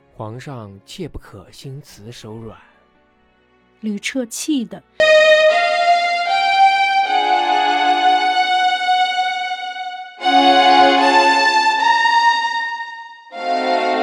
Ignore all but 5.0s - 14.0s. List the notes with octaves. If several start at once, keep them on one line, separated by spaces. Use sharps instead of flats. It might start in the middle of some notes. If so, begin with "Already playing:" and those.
Already playing: D#5
F5
G5
D4 F4 G#4 F#5
C#4 F4 G#4 F#5
A5
A#5
A3 C4 D#4 F#4 F5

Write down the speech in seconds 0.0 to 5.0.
皇上切不可心慈手软。吕彻气得